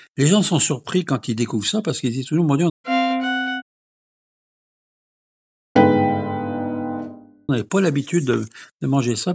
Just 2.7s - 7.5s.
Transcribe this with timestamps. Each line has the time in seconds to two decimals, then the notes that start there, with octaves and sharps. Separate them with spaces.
2.86 C4 F5
3.21 F#5
5.75 G1 G#2 G#3 B4 G5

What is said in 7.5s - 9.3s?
n'avait pas l'habitude de, de, manger ça.